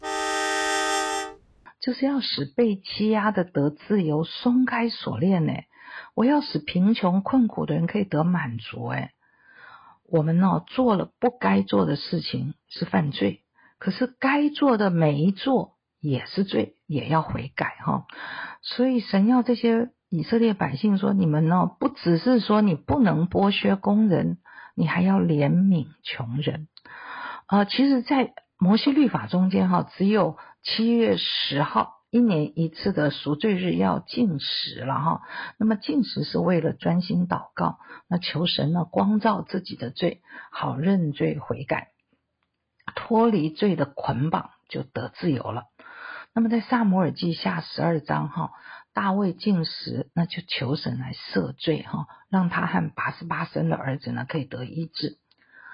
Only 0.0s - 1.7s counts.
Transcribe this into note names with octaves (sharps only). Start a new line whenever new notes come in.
D#4 G4 A4